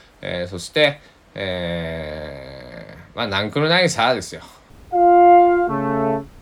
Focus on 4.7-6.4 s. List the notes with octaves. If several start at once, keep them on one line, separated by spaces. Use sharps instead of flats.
F4 F5
C#3 A3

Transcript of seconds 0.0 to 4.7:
えー、そして、えー、まあなんくるないさですよ。